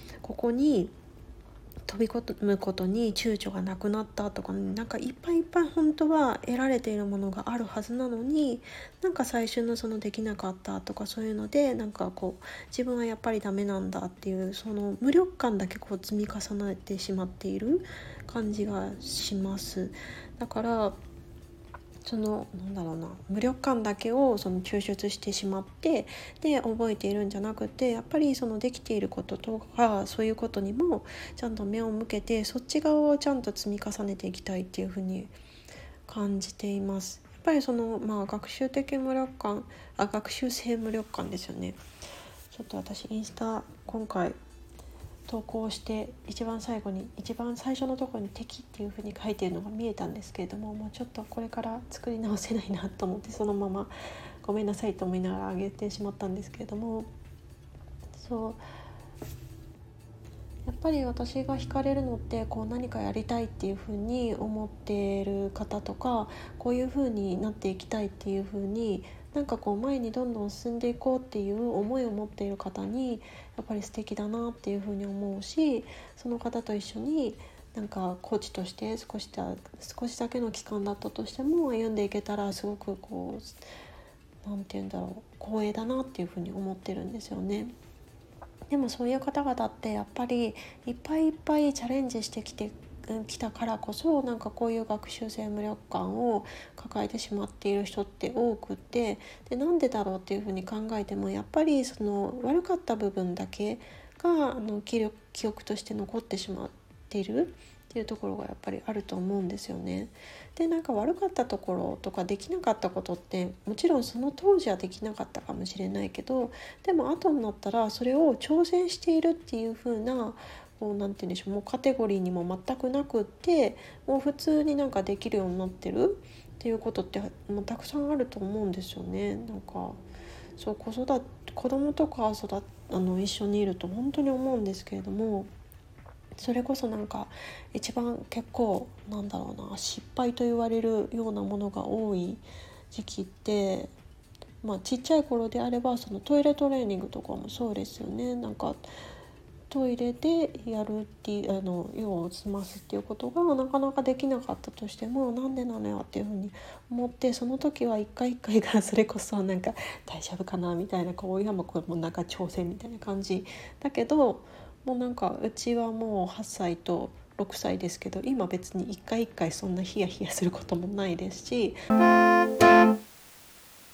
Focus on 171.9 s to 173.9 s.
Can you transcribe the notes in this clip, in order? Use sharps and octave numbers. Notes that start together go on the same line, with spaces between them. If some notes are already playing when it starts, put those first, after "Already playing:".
Already playing: A3 C4
F4
A3 C4 F4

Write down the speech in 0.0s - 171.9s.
ここに飛び込むことに躊躇がなくなったとか、ね、なんかいっぱいいっぱい本当は得られているものがあるはずなのになんか最初のそのできなかったとかそういうのでなんかこう自分はやっぱりダメなんだっていうその無力感だけこう積み重ねてしまっている感じがします。だからそのなんだろうな無力感だけをその抽出してしまってで覚えているんじゃなくてやっぱりそのできていることとかそういうことにもちゃんと目を向けてそっち側をちゃんと積み重ねていきたいっていうふうに感じています。やっぱりそのまあ学習的無力感あ学習性無力感ですよね。ちょっと私インスタ今回投稿して一番最後に一番最初のところに「敵」っていうふうに書いてるのが見えたんですけれどももうちょっとこれから作り直せないなと思ってそのままごめんなさいと思いながら上げてしまったんですけれども。そう。やっぱり私が惹かれるのってこう何かやりたいっていうふうに思っている方とかこういうふうになっていきたいっていうふうになんかこう前にどんどん進んでいこうっていう思いを持っている方にやっぱり素敵だなっていうふうに思うしその方と一緒になんかコーチとして少しだ少しだけの期間だったとしても歩んでいけたらすごくこう何て言うんだろう光栄だなっていうふうに思ってるんですよね。でもそういう方々ってやっぱりいっぱいいっぱいチャレンジしてきてきたからこそなんかこういう学習性無力感を抱えてしまっている人って多くってでなんでだろうっていうふうに考えてもやっぱりその悪かった部分だけがあの記憶として残ってしまっているっていうところがやっぱりあると思うんですよね。でなんか悪かったところとかできなかったことってもちろんその当時はできなかったかもしれないけどでも後になったらそれを挑戦しているっていう風なこうなんて言うんでしょうもうカテゴリーにも全くなくってもう普通になんかできるようになってるっていうことってもうたくさんあると思うんですよね。なんかそう子育て子供とか育あの一緒にいると本当に思うんですけれどもそれこそなんか一番結構なんだろうな失敗と言われるようなものが多い時期ってまあちっちゃい頃であればそのトイレトレーニングとかもそうですよねなんかトイレでやるっていうあの用を済ますっていうことがなかなかできなかったとしてもなんでなのよっていうふうに思ってその時は一回一回がそれこそなんか大丈夫かなみたいなこう親もこれもなんか挑戦みたいな感じだけど もうなんかうちはもう8歳と6歳ですけど今別に一回一回そんなヒヤヒヤすることもないですし